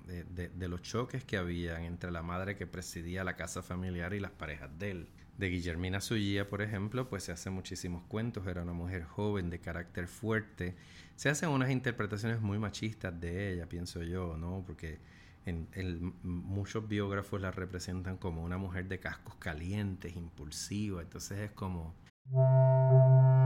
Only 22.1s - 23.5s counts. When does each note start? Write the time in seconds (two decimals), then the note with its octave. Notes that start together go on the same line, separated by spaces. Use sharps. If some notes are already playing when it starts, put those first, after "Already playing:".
22.28 C3
22.92 C3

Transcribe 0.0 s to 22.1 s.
De, los choques que habían entre la madre que presidía la casa familiar y las parejas de él. De Guillermina Sullía, por ejemplo, pues se hacen muchísimos cuentos, era una mujer joven, de carácter fuerte. Se hacen unas interpretaciones muy machistas de ella, pienso yo, ¿no? Porque en, muchos biógrafos la representan como una mujer de cascos calientes, impulsiva, entonces es como